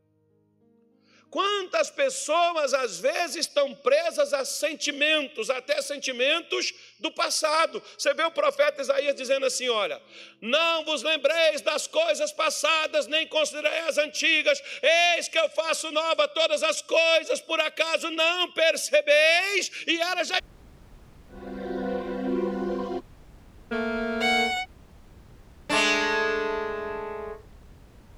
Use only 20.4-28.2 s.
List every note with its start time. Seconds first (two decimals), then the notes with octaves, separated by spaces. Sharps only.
21.26 G3 C4 F4 F#4 B4 C5
23.71 A3 A#3
24.20 F#5
25.70 G#3 A3 D4